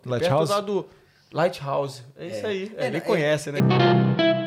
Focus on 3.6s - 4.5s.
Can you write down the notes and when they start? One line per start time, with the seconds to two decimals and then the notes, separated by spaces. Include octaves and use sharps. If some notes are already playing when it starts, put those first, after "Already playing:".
Already playing: C3 E3 G3
3.70 F#4
3.79 F4
4.19 E4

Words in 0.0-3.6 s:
Lighthouse? Perto lá do... Lighthouse. É isso aí. É, ele é, conhece, né?